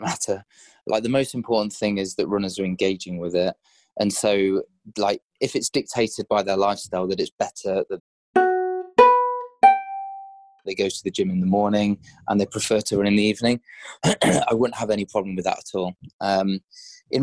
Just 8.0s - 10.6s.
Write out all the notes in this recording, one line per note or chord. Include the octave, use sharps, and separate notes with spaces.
F#4
B4
G5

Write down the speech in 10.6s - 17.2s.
they go to the gym in the morning and they prefer to run in the evening, I wouldn't have any problem with that at all. Um, in